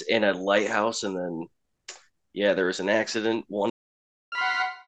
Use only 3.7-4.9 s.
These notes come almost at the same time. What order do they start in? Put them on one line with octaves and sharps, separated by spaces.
F6 B5 C6 F#5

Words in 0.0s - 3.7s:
in a lighthouse, and then yeah, there was an accident. One